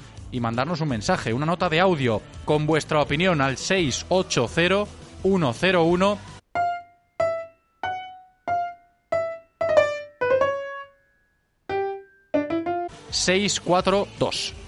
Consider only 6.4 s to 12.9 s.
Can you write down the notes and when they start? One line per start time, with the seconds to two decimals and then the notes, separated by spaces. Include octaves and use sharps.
6.55 F5
7.20 E5
7.83 F#5
8.48 F5
9.12 E5
9.61 E5
9.69 D#5
9.77 D5
10.21 B4
10.30 C5
10.41 C#5
11.69 G4
12.34 D4
12.50 E4
12.66 F4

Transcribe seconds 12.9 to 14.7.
642.